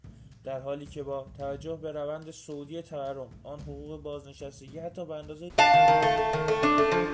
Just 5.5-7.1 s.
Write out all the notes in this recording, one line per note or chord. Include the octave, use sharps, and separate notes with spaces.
D4 F5 A5
D#3
D#3
A3
A3
D#3
A3
D4
A3
F3